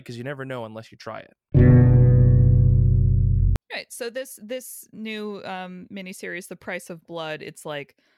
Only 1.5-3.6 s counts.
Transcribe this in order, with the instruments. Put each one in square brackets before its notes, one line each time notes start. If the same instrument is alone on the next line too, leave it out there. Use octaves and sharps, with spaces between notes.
[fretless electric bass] F#1 B2 D3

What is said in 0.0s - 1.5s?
Because you never know unless you try it.